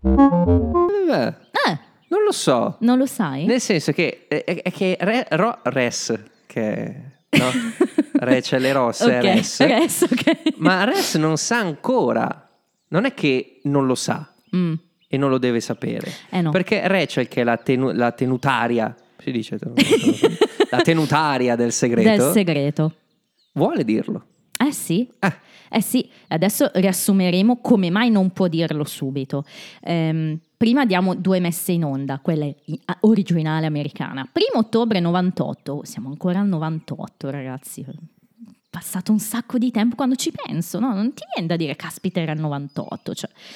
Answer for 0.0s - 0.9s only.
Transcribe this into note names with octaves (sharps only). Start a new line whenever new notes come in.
C2
C#4
F3
F2
D#2
F4